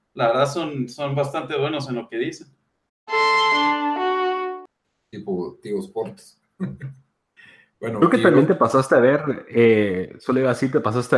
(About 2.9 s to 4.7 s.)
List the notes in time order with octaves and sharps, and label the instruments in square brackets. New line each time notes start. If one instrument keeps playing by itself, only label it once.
[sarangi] A4 [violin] C6
[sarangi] D4
F#4